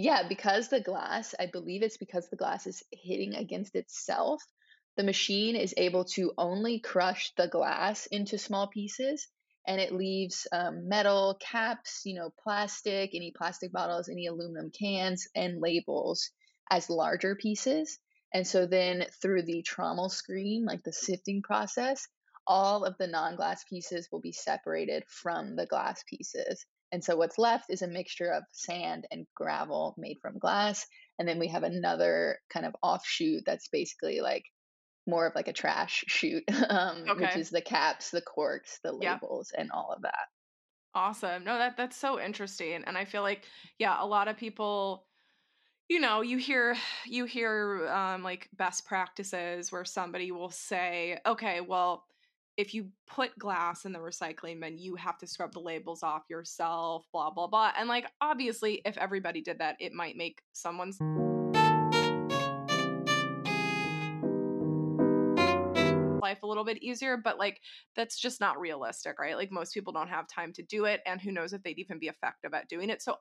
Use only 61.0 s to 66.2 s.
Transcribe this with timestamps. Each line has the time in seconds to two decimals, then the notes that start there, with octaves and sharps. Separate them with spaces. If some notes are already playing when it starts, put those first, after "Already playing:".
Already playing: D#3
61.16 F#3 A#3
61.54 D#3 A4
61.92 F#3 A#3 A#4
62.30 C#3 C#5
62.69 E3 G3 C4 D5
63.07 C#3 D5
63.45 E3 G3 C4 G#4
63.84 D#3
64.22 G3 B3 D#4
64.61 D#3
64.99 G3 B3 D#4
65.37 F#2 F4
65.75 D#3 G3 B3 E4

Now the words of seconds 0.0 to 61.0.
yeah, because the glass, I believe it's because the glass is hitting against itself. The machine is able to only crush the glass into small pieces and it leaves um, metal caps, you know, plastic, any plastic bottles, any aluminum cans, and labels as larger pieces. And so then through the trommel screen, like the sifting process, all of the non glass pieces will be separated from the glass pieces. And so what's left is a mixture of sand and gravel made from glass. And then we have another kind of offshoot that's basically like more of like a trash shoot, um, okay. which is the caps, the corks, the labels, yeah. and all of that. Awesome. No, that that's so interesting, and I feel like yeah, a lot of people you know you hear you hear um, like best practices where somebody will say okay well if you put glass in the recycling bin, you have to scrub the labels off yourself, blah, blah, blah. And like, obviously, if everybody did that, it might make someone's